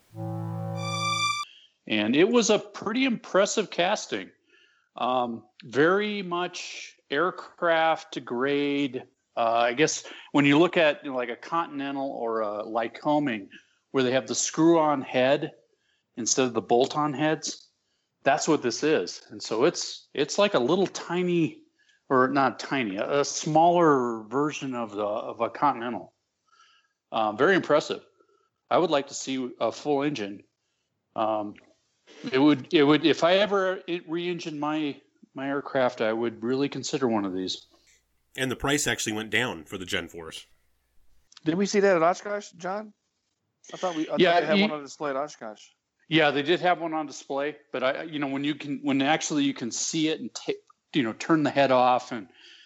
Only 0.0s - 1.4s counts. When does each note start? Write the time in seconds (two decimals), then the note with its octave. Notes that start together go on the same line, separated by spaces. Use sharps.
0.13 A2 E3
0.73 D6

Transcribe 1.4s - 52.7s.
and it was a pretty impressive casting. Um, very much aircraft grade. Uh, I guess when you look at you know, like a Continental or a Lycoming, where they have the screw-on head instead of the bolt-on heads, that's what this is. And so it's it's like a little tiny or not tiny, a, a smaller version of the of a Continental. Um, very impressive. I would like to see a full engine. Um, it would it would if I ever re-engine my my aircraft, I would really consider one of these. And the price actually went down for the Gen 4s. Did we see that at Oshkosh, John? I thought we I yeah, thought they had one on display at Oshkosh. Yeah, they did have one on display, but I, you know, when you can, when actually you can see it and take you know turn the head off and